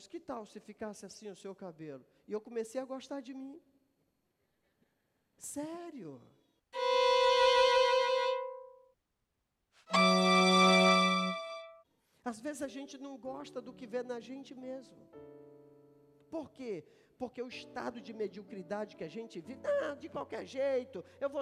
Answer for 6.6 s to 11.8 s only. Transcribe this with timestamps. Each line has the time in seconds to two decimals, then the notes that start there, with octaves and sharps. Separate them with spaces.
6.78 B4 C5
9.91 F#3 E5 D6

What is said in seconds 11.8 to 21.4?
Às vezes a gente não gosta do que vê na gente mesmo. Por quê? Porque o estado de mediocridade que a gente vive, ah, de qualquer jeito, eu vou